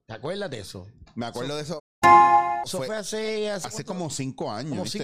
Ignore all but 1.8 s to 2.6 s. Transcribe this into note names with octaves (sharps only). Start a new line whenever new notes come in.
F4 G#5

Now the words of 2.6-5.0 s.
Eso fue- fue hace... Hace, como cinco años. Como ¿viste?